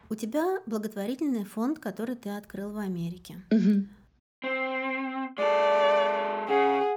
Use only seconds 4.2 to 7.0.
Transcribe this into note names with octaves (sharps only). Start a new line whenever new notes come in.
C4
G#3 A4 D5
C#3 G#4 F#5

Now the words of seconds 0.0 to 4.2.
У тебя благотворительный фонд, который ты открыл в Америке. Угу.